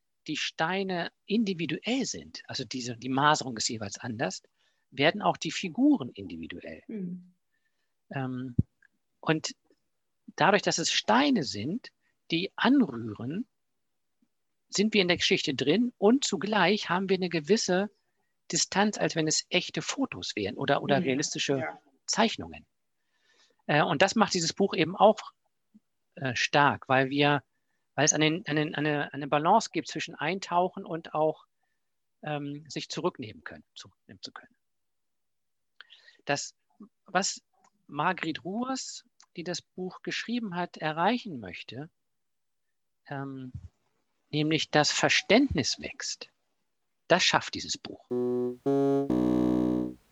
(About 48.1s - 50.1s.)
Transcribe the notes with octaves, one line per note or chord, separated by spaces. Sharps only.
B2
C#3
B1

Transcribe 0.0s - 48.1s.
die Steine individuell sind, also diese, die Maserung ist jeweils anders, werden auch die Figuren individuell. Mm. Ähm, und dadurch, dass es Steine sind, die anrühren, sind wir in der Geschichte drin und zugleich haben wir eine gewisse Distanz, als wenn es echte Fotos wären oder, oder mhm. realistische ja. Zeichnungen. Äh, und das macht dieses Buch eben auch äh, stark, weil wir, weil es eine, eine, eine, eine Balance gibt zwischen Eintauchen und auch ähm, sich zurücknehmen können, zurücknehmen zu können. Das, was Margret Ruhrs, die das Buch geschrieben hat, erreichen möchte, ähm, nämlich das Verständnis wächst. Das schafft dieses Buch.